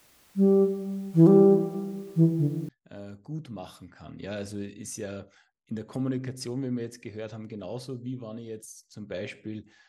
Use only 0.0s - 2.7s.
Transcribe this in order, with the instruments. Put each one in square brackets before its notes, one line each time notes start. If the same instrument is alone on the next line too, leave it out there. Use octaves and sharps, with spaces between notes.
[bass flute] G3
E3
G3
E3
D3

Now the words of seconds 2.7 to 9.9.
äh, gut machen kann. Ja, also ist ja in der Kommunikation, wie wir jetzt gehört haben, genauso wie wenn ich jetzt zum Beispiel,